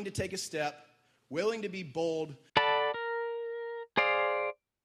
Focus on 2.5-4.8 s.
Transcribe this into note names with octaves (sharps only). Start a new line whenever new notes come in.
A4 D5 F#5 A5 B5
A#4
G#4 C5 D5 F5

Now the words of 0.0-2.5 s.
to take a step, willing to be bold,